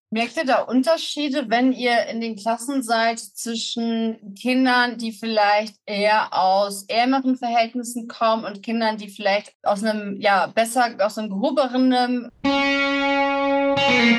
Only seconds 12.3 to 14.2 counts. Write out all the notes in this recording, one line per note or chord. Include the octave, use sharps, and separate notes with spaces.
C#4
C#4
B3
A#3